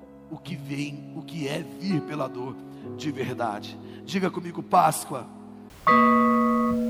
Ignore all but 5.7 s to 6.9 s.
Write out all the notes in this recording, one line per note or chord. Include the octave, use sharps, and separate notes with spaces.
A#3 B4 D#5 C#6 D#6 B6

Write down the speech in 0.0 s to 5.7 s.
o que vem, o que é vir pela dor de verdade. Diga comigo, Páscoa